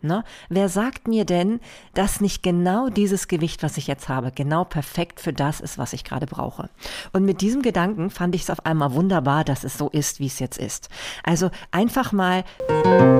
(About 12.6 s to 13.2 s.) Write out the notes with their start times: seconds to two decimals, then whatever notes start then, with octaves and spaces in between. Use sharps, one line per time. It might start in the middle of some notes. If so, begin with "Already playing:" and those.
Already playing: C5
12.69 D#3 A#4
12.84 F#3
12.91 C5
12.99 C3